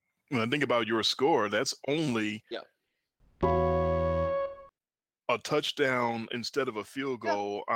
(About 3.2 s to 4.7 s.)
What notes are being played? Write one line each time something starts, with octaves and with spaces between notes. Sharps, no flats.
E2 F#4 C#5 F5 B5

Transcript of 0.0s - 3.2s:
when I think about your score, that's only yeah.